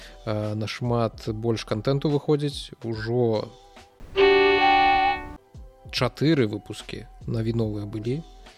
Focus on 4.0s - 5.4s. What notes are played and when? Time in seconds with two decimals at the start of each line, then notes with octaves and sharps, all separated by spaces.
4.16 D4 F#4 G4
4.60 G5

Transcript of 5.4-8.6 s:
чатыры выпускі навіновыя былі.